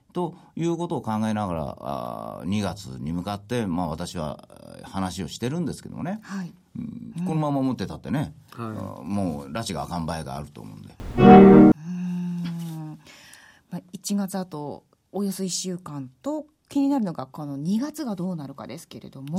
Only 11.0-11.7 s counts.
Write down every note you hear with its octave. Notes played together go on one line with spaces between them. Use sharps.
C3 D#3 G3 A#3 F#4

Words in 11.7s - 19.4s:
うん まあ、1月あとおよそ1週間と気になるのが、この2月がどうなるかですけれども。